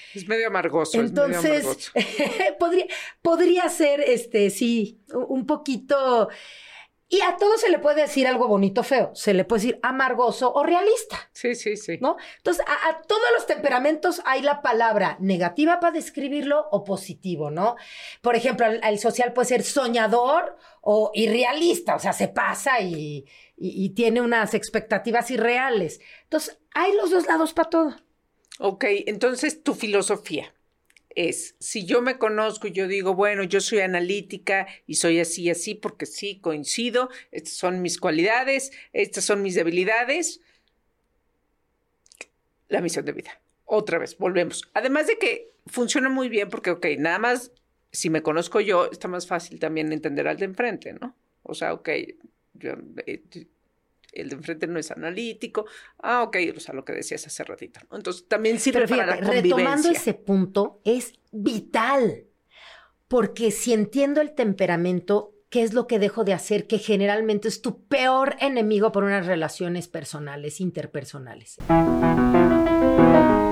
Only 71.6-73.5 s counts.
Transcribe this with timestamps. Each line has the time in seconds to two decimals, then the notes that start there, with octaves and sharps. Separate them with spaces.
71.69 E3 E4
71.86 B2
72.02 B2 E3
72.17 B2
72.34 F3 E4
72.50 E4
72.66 E4
72.81 C4
72.98 B2 E3
73.14 D#4
73.29 G#3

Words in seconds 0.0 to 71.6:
Es medio amargoso. Entonces, podría, podría ser, este, sí, un poquito y a todo se le puede decir algo bonito, feo. Se le puede decir amargoso o realista. Sí, sí, sí. ¿No? Entonces, a, todos los temperamentos hay la palabra negativa para describirlo o positivo, ¿no? Por ejemplo, el, social puede ser soñador o irrealista, o sea, se pasa y, y tiene unas expectativas irreales. Entonces, hay los dos lados para todo. Ok, entonces tu filosofía es, si yo me conozco y yo digo, bueno, yo soy analítica y soy así, así, porque sí, coincido, estas son mis cualidades, estas son mis debilidades, la misión de vida. Otra vez, volvemos. Además de que funciona muy bien porque, ok, nada más, si me conozco yo, está más fácil también entender al de enfrente, ¿no? O sea, ok, yo, eh, el de enfrente no es analítico. Ah, ok, o sea, lo que decías hace ratito. Entonces, también sirve para la convivencia. Retomando ese punto, es vital. Porque si entiendo el temperamento, ¿qué es lo que dejo de hacer? Que generalmente es tu peor enemigo por unas relaciones personales, interpersonales.